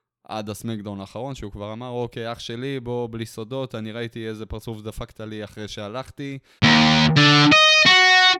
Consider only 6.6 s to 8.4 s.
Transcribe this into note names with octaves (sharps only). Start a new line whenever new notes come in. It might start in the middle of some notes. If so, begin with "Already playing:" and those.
D#2
D3
D#5
F#4